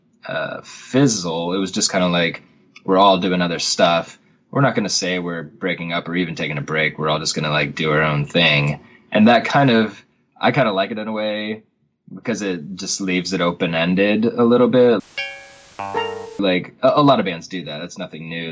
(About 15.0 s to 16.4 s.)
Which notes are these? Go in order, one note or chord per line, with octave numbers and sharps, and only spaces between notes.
C#5 G5
G2
A4 A#4 A#5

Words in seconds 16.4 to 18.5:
Like a, a lot of bands do that. It's nothing new.